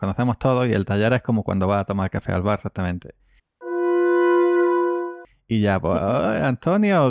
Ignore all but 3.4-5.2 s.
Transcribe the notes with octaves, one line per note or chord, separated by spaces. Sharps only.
F4 B4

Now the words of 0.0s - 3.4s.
conocemos todos y el taller es como cuando vas a tomar café al bar, exactamente.